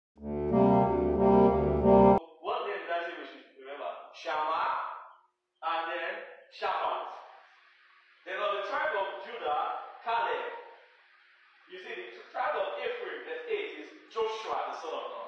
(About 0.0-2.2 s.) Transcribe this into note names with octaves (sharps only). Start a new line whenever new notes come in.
D2
C3 G3 A#3
D2
C3 G3 A#3
D2
C3 G3 A#3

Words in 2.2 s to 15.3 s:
what name did I say we should remember? Shammah and then Shaphat. Then of the tribe of Judah, Caleb. You see, the tribe of Ephraim, verse 8, is Joshua, the son of Nun.